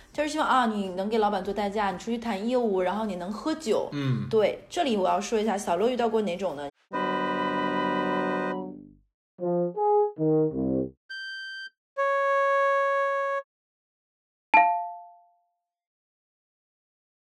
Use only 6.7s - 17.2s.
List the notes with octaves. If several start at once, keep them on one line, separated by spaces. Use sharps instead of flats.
G1 F#3 B4 C5 D#5 B5
F3
G#4
D#3
C2
G6
C#5
F5 A5